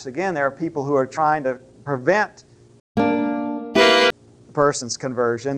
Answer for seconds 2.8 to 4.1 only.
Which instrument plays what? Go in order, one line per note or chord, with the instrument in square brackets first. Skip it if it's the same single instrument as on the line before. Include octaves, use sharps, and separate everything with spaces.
[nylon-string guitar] A#3 D4
[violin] A#3 B4 [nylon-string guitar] E4 G4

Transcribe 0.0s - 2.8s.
Again, there are people who are trying to prevent